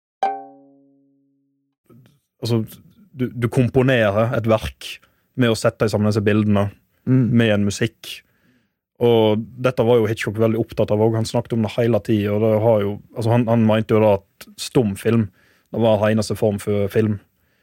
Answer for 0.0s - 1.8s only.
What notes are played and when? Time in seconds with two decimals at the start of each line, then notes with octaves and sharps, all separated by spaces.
0.23 C#3 G5